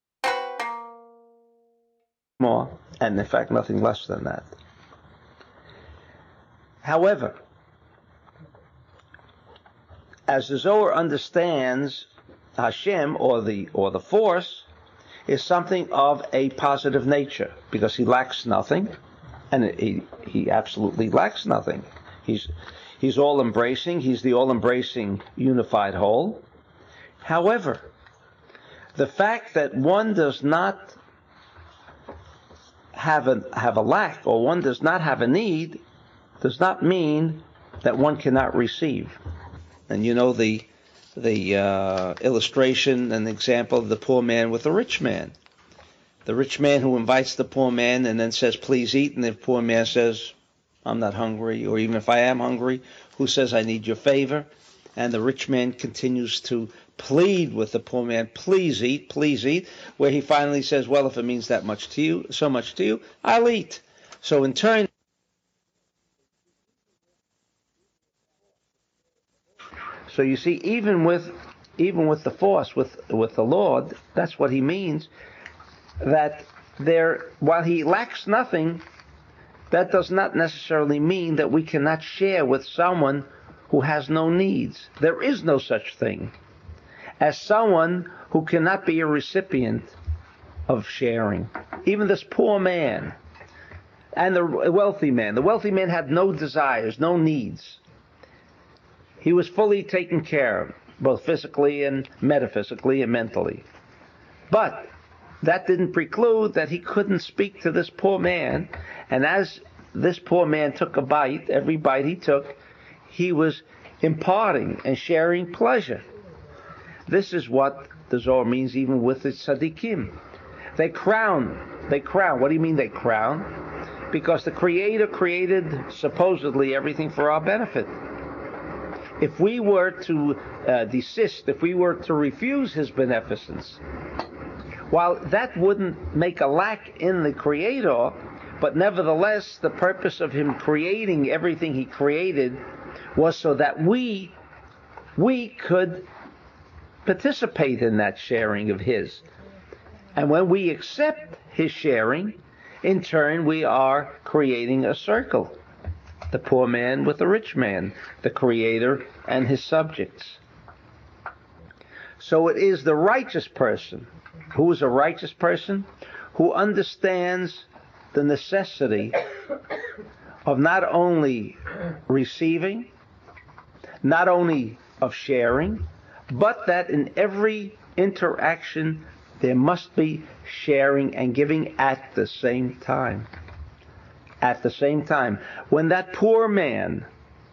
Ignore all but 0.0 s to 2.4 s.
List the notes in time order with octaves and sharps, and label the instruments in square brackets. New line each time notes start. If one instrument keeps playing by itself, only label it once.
[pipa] C4 F#4 B4
A#3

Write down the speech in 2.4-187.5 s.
more, and in fact, nothing less than that. However, as the Zohar understands Hashem or the or the force, is something of a positive nature because he lacks nothing, and he, he absolutely lacks nothing. He's, he's all embracing, he's the all embracing unified whole. However, the fact that one does not have a, have a lack or one does not have a need does not mean that one cannot receive. And you know the the uh, illustration and example of the poor man with the rich man. The rich man who invites the poor man and then says, please eat, and the poor man says, I'm not hungry, or even if I am hungry, who says I need your favor? And the rich man continues to plead with the poor man, please eat, please eat, where he finally says, well, if it means that much to you, so much to you, I'll eat. So in turn, So you see, even with even with the force, with with the Lord, that's what he means. That there, while he lacks nothing, that does not necessarily mean that we cannot share with someone who has no needs. There is no such thing as someone who cannot be a recipient of sharing. Even this poor man and the wealthy man. The wealthy man had no desires, no needs he was fully taken care of, both physically and metaphysically and mentally. But that didn't preclude that he couldn't speak to this poor man. And as this poor man took a bite, every bite he took, he was imparting and sharing pleasure. This is what the Zohar means even with the tzaddikim. They crown, they crown. What do you mean they crown? Because the Creator created supposedly everything for our benefit if we were to uh, desist, if we were to refuse his beneficence, while that wouldn't make a lack in the Creator, but nevertheless, the purpose of him creating everything he created was so that we, we could participate in that sharing of his. And when we accept his sharing, in turn, we are creating a circle the poor man with the rich man, the creator and his subjects. So it is the righteous person. Who is a righteous person? Who understands the necessity of not only receiving, not only of sharing, but that in every interaction there must be sharing and giving at the same time at the same time. When that poor man